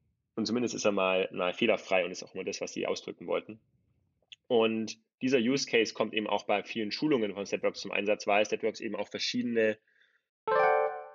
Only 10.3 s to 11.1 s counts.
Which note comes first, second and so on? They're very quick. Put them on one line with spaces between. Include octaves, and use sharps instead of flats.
A4 C5 D5 G5 F#5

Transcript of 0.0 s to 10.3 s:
und zumindest ist er mal, mal fehlerfrei und ist auch immer das, was sie ausdrücken wollten. Und dieser Use Case kommt eben auch bei vielen Schulungen von Statworks zum Einsatz, weil Statworks eben auch verschiedene,